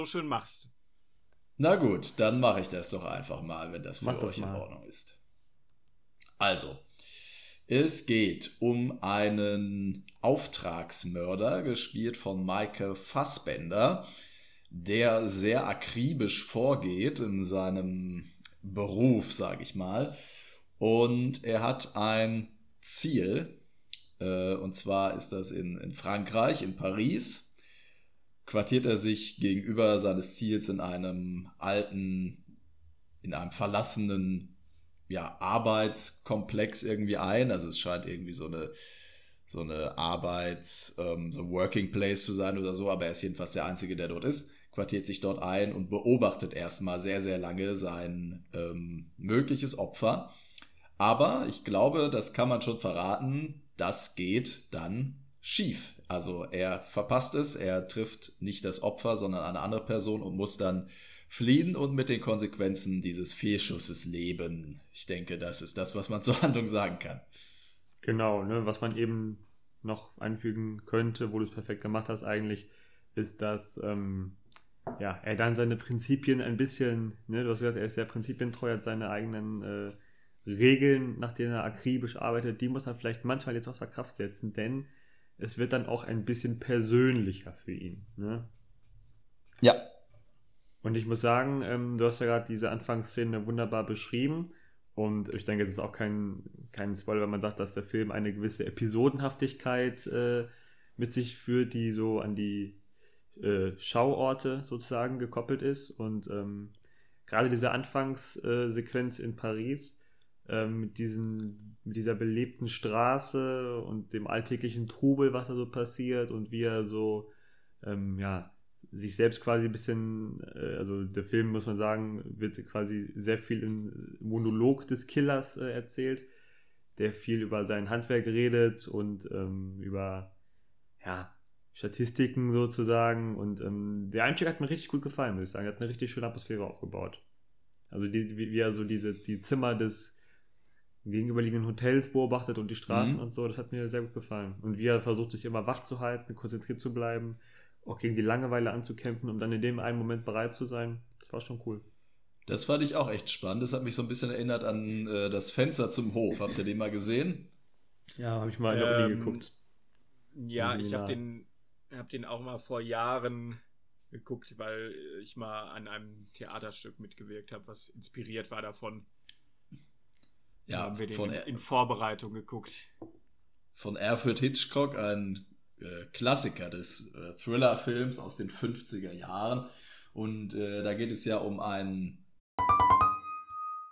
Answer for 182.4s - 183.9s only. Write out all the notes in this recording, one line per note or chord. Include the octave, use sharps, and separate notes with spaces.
B5
D6
B5
C6
D#6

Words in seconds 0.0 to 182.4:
schön machst. Na gut, dann mache ich das doch einfach mal, wenn das für Mach euch in Ordnung ist. Also, es geht um einen Auftragsmörder, gespielt von Michael Fassbender, der sehr akribisch vorgeht in seinem Beruf, sage ich mal. Und er hat ein Ziel, äh, und zwar ist das in, in Frankreich, in Paris. Quartiert er sich gegenüber seines Ziels in einem alten, in einem verlassenen ja, Arbeitskomplex irgendwie ein. Also es scheint irgendwie so eine so eine Arbeits, ähm, so ein Working Place zu sein oder so, aber er ist jedenfalls der Einzige, der dort ist, quartiert sich dort ein und beobachtet erstmal sehr, sehr lange sein ähm, mögliches Opfer. Aber ich glaube, das kann man schon verraten, das geht dann schief. Also er verpasst es, er trifft nicht das Opfer, sondern eine andere Person und muss dann fliehen und mit den Konsequenzen dieses Fehlschusses leben. Ich denke, das ist das, was man zur Handlung sagen kann. Genau, ne, was man eben noch einfügen könnte, wo du es perfekt gemacht hast eigentlich, ist, dass ähm, ja, er dann seine Prinzipien ein bisschen, ne, du hast gesagt, er ist sehr prinzipientreu, hat seine eigenen äh, Regeln, nach denen er akribisch arbeitet, die muss er vielleicht manchmal jetzt außer Kraft setzen, denn es wird dann auch ein bisschen persönlicher für ihn. Ne? Ja. Und ich muss sagen, ähm, du hast ja gerade diese Anfangsszene wunderbar beschrieben. Und ich denke, es ist auch kein, kein Spoiler, wenn man sagt, dass der Film eine gewisse Episodenhaftigkeit äh, mit sich führt, die so an die äh, Schauorte sozusagen gekoppelt ist. Und ähm, gerade diese Anfangssequenz in Paris äh, mit, diesen, mit dieser belebten Straße und dem alltäglichen Trubel, was da so passiert und wie er so ähm, ja, sich selbst quasi ein bisschen, äh, also der Film, muss man sagen, wird quasi sehr viel im Monolog des Killers äh, erzählt, der viel über sein Handwerk redet und ähm, über, ja, Statistiken sozusagen. Und ähm, der Einstieg hat mir richtig gut gefallen, muss ich sagen. Er hat eine richtig schöne Atmosphäre aufgebaut. Also die, wie, wie er so diese, die Zimmer des gegenüberliegenden Hotels beobachtet und die Straßen Mhm. und so, das hat mir sehr gut gefallen. Und wie er versucht, sich immer wach zu halten, konzentriert zu bleiben, auch gegen die Langeweile anzukämpfen, um dann in dem einen Moment bereit zu sein. Das war schon cool. Das fand ich auch echt spannend. Das hat mich so ein bisschen erinnert an äh, das Fenster zum Hof. Habt ihr den mal gesehen? Ja, habe ich mal in der Uni Ähm, geguckt. Ja, ich habe den, hab den auch mal vor Jahren geguckt, weil ich mal an einem Theaterstück mitgewirkt habe, was inspiriert war davon. Da Ja, haben wir den von, in, in Vorbereitung geguckt. von Alfred Hitchcock, ein äh, Klassiker des äh, Thriller-Films aus den 50er Jahren. Und äh, da geht es ja um einen